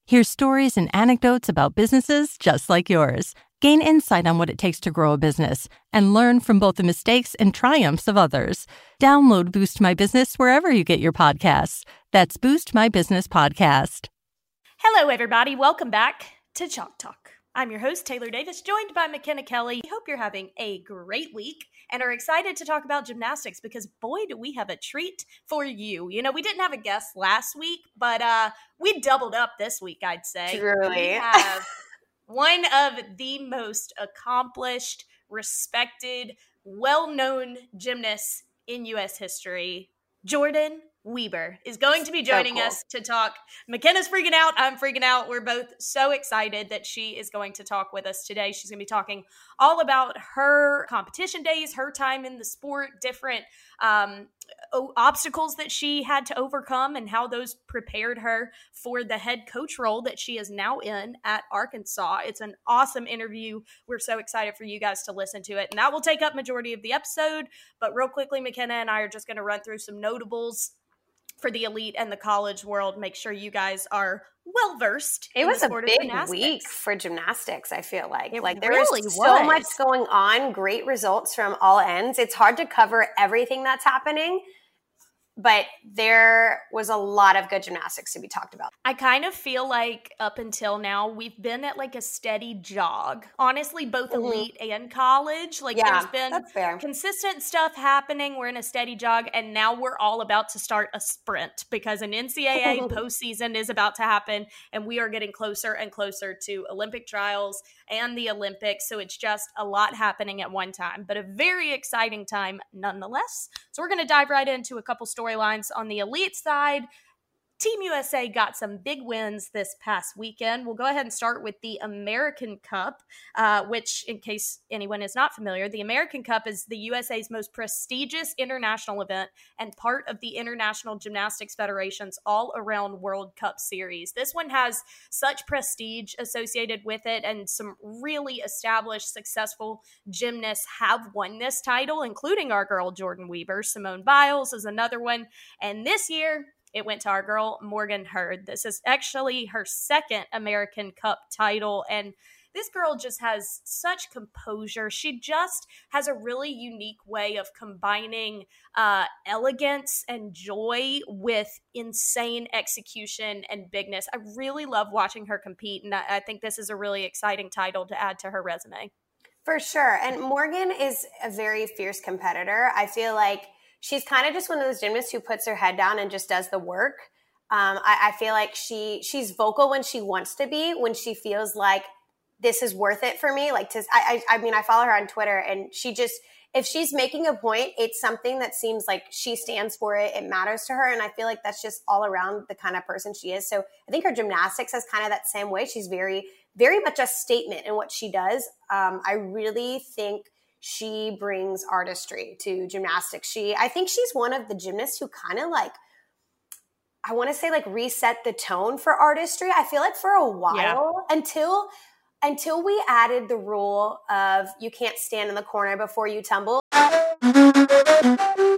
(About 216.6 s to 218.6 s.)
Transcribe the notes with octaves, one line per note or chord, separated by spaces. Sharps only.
A5
E5
B3
C#4
C#4
C#5
D#5
B3
G5
G4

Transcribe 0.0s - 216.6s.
Hear stories and anecdotes about businesses just like yours. Gain insight on what it takes to grow a business and learn from both the mistakes and triumphs of others. Download Boost My Business wherever you get your podcasts. That's Boost My Business Podcast. Hello, everybody. Welcome back to Chalk Talk. I'm your host, Taylor Davis, joined by McKenna Kelly. We hope you're having a great week and are excited to talk about gymnastics because boy, do we have a treat for you. You know, we didn't have a guest last week, but uh we doubled up this week, I'd say. Truly. We have one of the most accomplished, respected, well-known gymnasts in US history, Jordan Wieber, is going to be joining so cool. us to talk. McKenna's freaking out. I'm freaking out. We're both so excited that she is going to talk with us today. She's going to be talking all about her competition days, her time in the sport, different um, Uh, obstacles that she had to overcome, and how those prepared her for the head coach role that she is now in at Arkansas. It's an awesome interview. We're so excited for you guys to listen to it. And that will take up majority of the episode. But real quickly, McKenna and I are just going to run through some notables for the elite and the college world. Make sure you guys are well versed. It was a big week for gymnastics. I feel like it like there really was so much going on. Great results from all ends. It's hard to cover everything that's happening but there was a lot of good gymnastics to be talked about. I kind of feel like up until now we've been at like a steady jog. Honestly, both mm-hmm. elite and college. Like yeah, there's been consistent stuff happening. We're in a steady jog and now we're all about to start a sprint because an NCAA postseason is about to happen and we are getting closer and closer to Olympic trials and the Olympics. So it's just a lot happening at one time, but a very exciting time nonetheless. So we're going to dive right into a couple stories storylines on the elite side Team USA got some big wins this past weekend. We'll go ahead and start with the American Cup, uh, which, in case anyone is not familiar, the American Cup is the USA's most prestigious international event and part of the International Gymnastics Federation's all around World Cup series. This one has such prestige associated with it, and some really established, successful gymnasts have won this title, including our girl Jordan Wieber. Simone Biles is another one. And this year, it went to our girl, Morgan Hurd. This is actually her second American Cup title. And this girl just has such composure. She just has a really unique way of combining uh, elegance and joy with insane execution and bigness. I really love watching her compete, and I, I think this is a really exciting title to add to her resume. For sure. And Morgan is a very fierce competitor. I feel like she's kind of just one of those gymnasts who puts her head down and just does the work. Um, I, I, feel like she she's vocal when she wants to be, when she feels like this is worth it for me. Like to, I, I, I mean, I follow her on Twitter, and she just if she's making a point, it's something that seems like she stands for it. It matters to her, and I feel like that's just all around the kind of person she is. So I think her gymnastics is kind of that same way. She's very, very much a statement in what she does. Um, I really think she brings artistry to gymnastics. She, I think she's one of the gymnasts who kind of like, I want to say like reset the tone for artistry. I feel like for a while yeah. until until we added the rule of you can't stand in the corner before you tumble,